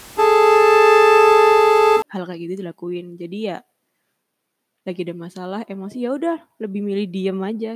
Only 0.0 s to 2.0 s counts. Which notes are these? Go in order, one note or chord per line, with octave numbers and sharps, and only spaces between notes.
G#4 A4 A5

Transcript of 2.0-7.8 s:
hal kayak gitu dilakuin. Jadi ya lagi ada masalah emosi ya udah lebih milih diem aja